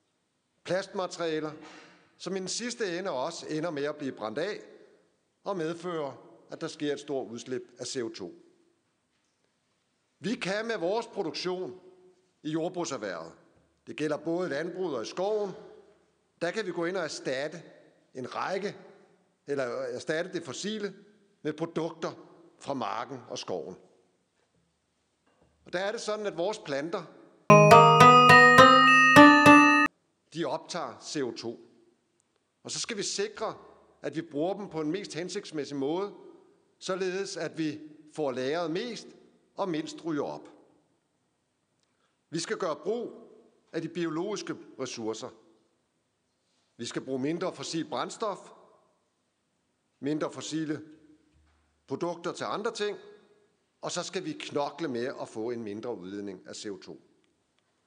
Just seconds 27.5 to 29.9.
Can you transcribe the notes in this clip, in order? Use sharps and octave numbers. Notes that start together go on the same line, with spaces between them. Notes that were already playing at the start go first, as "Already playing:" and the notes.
Already playing: D#3 G#3 D#7
A#3 D#6
B3 D#6
B3 A#6
C4 D#6
E7
D4 A6
D4 E7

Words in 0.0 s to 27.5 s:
plastmaterialer, som i den sidste ende også ender med at blive brændt af og medfører, at der sker et stort udslip af CO2. Vi kan med vores produktion i jordbrugserhvervet, det gælder både landbruget og i skoven, der kan vi gå ind og erstatte en række eller erstatte det fossile med produkter fra marken og skoven. Og der er det sådan, at vores planter,